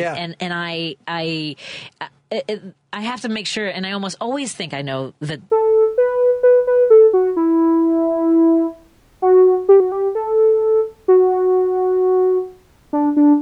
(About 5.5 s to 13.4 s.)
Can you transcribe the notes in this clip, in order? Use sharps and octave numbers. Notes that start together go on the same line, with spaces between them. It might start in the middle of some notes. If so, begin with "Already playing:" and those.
A4
B4
B4
B4
A4
F#4
E4
F#4
G4
F#4
G4
A4
F#4
D4
D4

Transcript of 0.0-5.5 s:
Yeah. And and I I. I it, I have to make sure, and I almost always think I know that